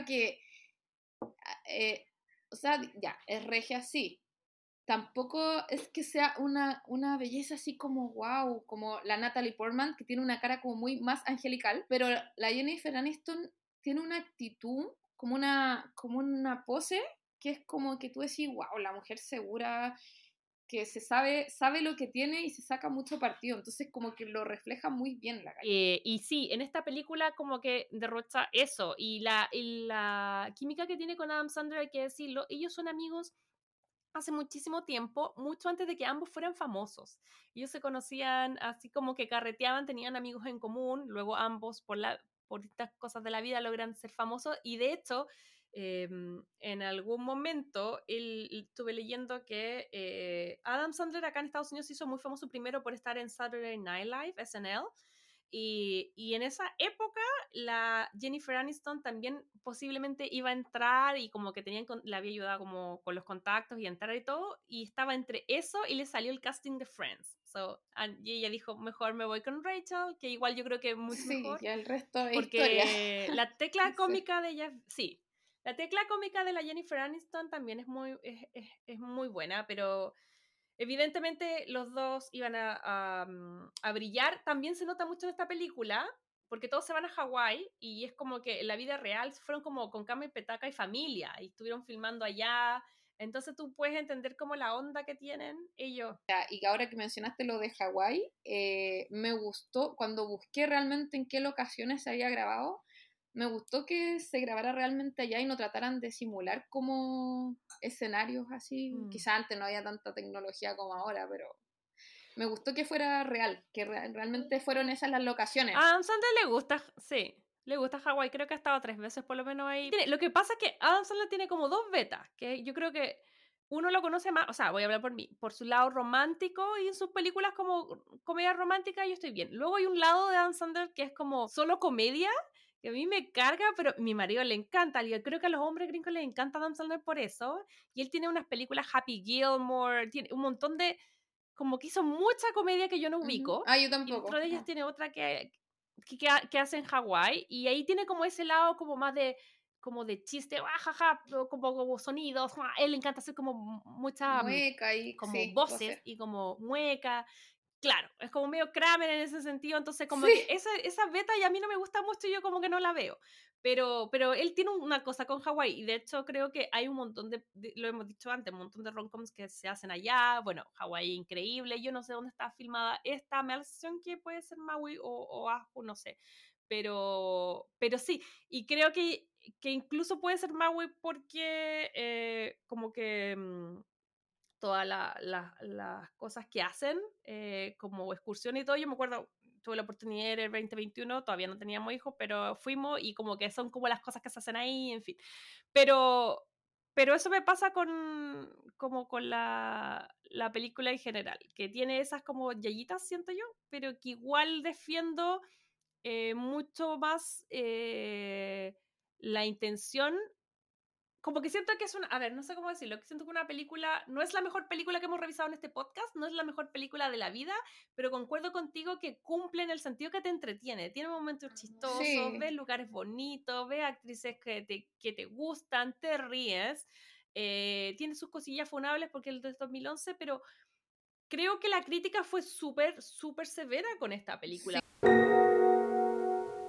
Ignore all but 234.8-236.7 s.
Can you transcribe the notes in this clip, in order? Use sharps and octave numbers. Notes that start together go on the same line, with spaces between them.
A#3 F#4 G#4 B4 A#6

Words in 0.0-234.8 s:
que, ah, eh, o sea, ya, es regia así. Tampoco es que sea una, una belleza así como wow, como la Natalie Portman, que tiene una cara como muy más angelical, pero la Jennifer Aniston tiene una actitud, como una, como una pose, que es como que tú decís, wow, la mujer segura, que se sabe, sabe lo que tiene y se saca mucho partido. Entonces, como que lo refleja muy bien la eh, y sí, en esta película como que derrocha eso. Y la, y la química que tiene con Adam Sandler, hay que decirlo, ellos son amigos hace muchísimo tiempo, mucho antes de que ambos fueran famosos. Ellos se conocían así como que carreteaban, tenían amigos en común, luego ambos por, la, por estas cosas de la vida logran ser famosos y de hecho Em, en algún momento estuve leyendo que eh, Adam Sandler acá en Estados Unidos se hizo muy famoso primero por estar en Saturday Night Live, SNL, y, y, en esa época la Jennifer Aniston también posiblemente iba a entrar y como que tenían, le había ayudado como con los contactos y entrar y todo, y estaba entre eso y le salió el casting de Friends. So, y ella dijo, mejor me voy con Rachel, que igual yo creo que es mucho sí, mejor. y el resto de Porque la tecla cómica de ella, sí, la tecla cómica de la Jennifer Aniston también es muy, es, es, muy buena, pero evidentemente los dos iban a, mm, a, brillar. También se nota mucho en esta película, porque todos se van a Hawái y es como que en la vida real fueron como con cama y petaca y familia y estuvieron filmando allá. Entonces tú puedes entender como la onda que tienen ellos. Y ahora que mencionaste lo de Hawái, eh, me gustó cuando busqué realmente en qué locaciones se había grabado me gustó que se grabara realmente allá y no trataran de simular como escenarios así. Mm. Quizá antes no había tanta tecnología como ahora, pero me gustó que fuera real, que realmente fueron esas las locaciones. A Adam Sandler le gusta, sí, le gusta Hawái, creo que ha estado tres veces por lo menos ahí. Lo que pasa es que Adam Sandler tiene como dos betas, que yo creo que uno lo conoce más, o sea, voy a hablar por mí, por su lado romántico y en sus películas como comedia romántica yo estoy bien. Luego hay un lado de Adam Sandler que es como solo comedia que a mí me carga, pero a mi marido le encanta. Yo creo que a los hombres gringos les encanta Adam Sandler por eso. Y él tiene unas películas Happy Gilmore, tiene un montón de. Como que hizo mucha comedia que yo no ubico. Ah, yo tampoco. Y dentro de ellas tiene otra que, que, que, hace en Hawái. Y ahí tiene como ese lado como más de como de chiste, jaja, como, como sonidos, él le encanta hacer como mucha mueca y como voces y como mueca claro, es como medio Kramer en ese sentido, entonces como que esa, esa beta y a mí no me gusta mucho y yo como que no la veo. Pero, pero él tiene una cosa con Hawái y de hecho creo que hay un montón de, lo hemos dicho antes, un montón de romcoms que se hacen allá. Bueno, Hawái increíble, yo no sé dónde está filmada esta, me da la sensación que puede ser Maui o, o no sé. Pero, pero sí, y creo que, que incluso puede ser Maui porque eh, como que... Todas las cosas que hacen, eh, como excursión y todo. Yo me acuerdo, tuve la oportunidad en el 2021, todavía no teníamos hijos, pero fuimos y como que son como las cosas que se hacen ahí, en fin. Pero, pero eso me pasa con, como con la, la película en general, que tiene esas como yayitas, siento yo, pero que igual defiendo eh, mucho más eh, la intención como que siento que es una, a ver, no sé cómo decirlo, que siento que una película, no es la mejor película que hemos revisado en este podcast, no es la mejor película de la vida, pero concuerdo contigo que cumple en el sentido que te entretiene, tiene momentos chistosos, ves lugares bonitos, ves actrices que te, que te gustan, te ríes, eh, tiene sus cosillas funables porque es del 2011, pero creo que la crítica fue súper, súper severa con esta película.